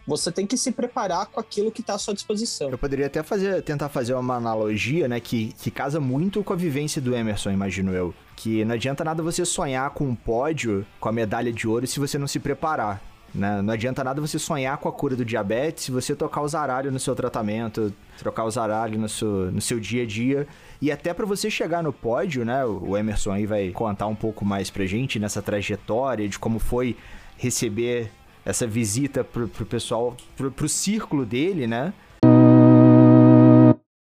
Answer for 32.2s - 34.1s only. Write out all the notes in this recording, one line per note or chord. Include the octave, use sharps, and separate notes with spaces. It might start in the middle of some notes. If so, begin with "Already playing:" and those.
B2 D#4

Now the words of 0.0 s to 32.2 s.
Você tem que se preparar com aquilo que está à sua disposição. Eu poderia até fazer, tentar fazer uma analogia, né, que, que casa muito com a vivência do Emerson, imagino eu. Que não adianta nada você sonhar com um pódio, com a medalha de ouro, se você não se preparar. Né? Não adianta nada você sonhar com a cura do diabetes se você tocar o zaralho no seu tratamento, trocar o zaralho no seu, no seu dia a dia. E até para você chegar no pódio, né? O Emerson aí vai contar um pouco mais pra gente nessa trajetória de como foi receber essa visita pro, pro pessoal, pro, pro círculo dele, né?